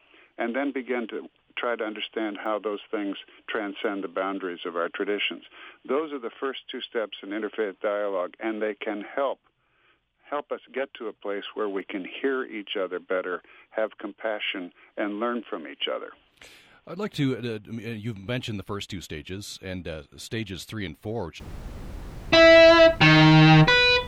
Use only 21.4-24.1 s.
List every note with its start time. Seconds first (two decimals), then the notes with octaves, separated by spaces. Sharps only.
22.33 E4
23.01 D#3
23.68 B4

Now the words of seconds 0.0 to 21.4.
And then begin to try to understand how those things transcend the boundaries of our traditions. Those are the first two steps in interfaith dialogue, and they can help help us get to a place where we can hear each other better, have compassion, and learn from each other. I'd like to. Uh, uh, you've mentioned the first two stages and uh, stages three and four, which